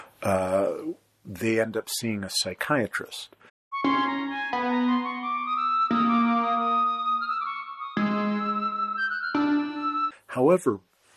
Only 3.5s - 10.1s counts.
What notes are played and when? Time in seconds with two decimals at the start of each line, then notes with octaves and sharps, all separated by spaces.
3.72 C#6
3.84 C#4 C6
4.07 A#5
4.30 G#5
4.53 B3
4.70 A#5
4.87 C6
5.04 C#6
5.22 D6
5.46 D#6
5.57 E6
5.91 A#3 D#6
6.08 D6
6.25 D6
6.42 D#6
6.59 D#6
7.21 F6
7.28 E6
7.40 D6
7.45 C#6
7.80 D#6
7.97 G#3 E6
8.97 G6
9.10 F#6
9.22 F6
9.35 D4 E6